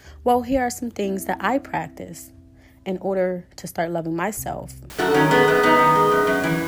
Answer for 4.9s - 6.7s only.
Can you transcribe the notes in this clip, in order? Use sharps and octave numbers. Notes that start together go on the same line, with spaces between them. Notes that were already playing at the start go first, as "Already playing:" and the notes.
F#2 F#4 A4
D#3 C#4
G#3 B3
F#2 B3
F#2 B3 D#4
D#3
G#3
F#2
F#2
E3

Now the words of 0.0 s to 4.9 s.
Well, here are some things that I practice in order to start loving myself